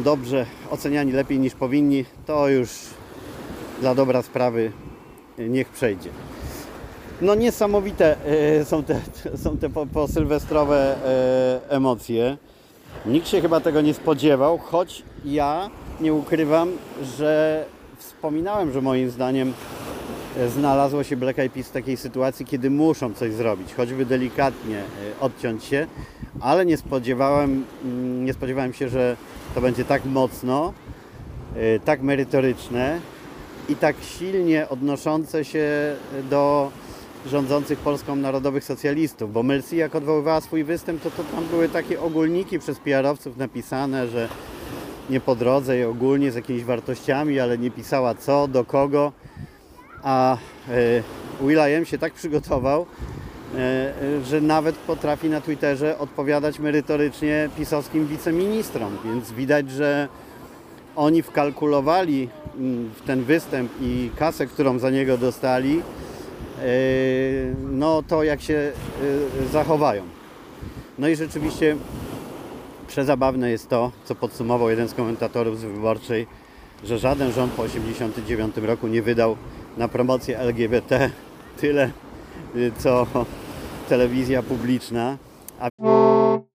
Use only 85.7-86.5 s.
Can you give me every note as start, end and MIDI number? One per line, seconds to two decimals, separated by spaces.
85.81 86.34 48
85.81 86.34 57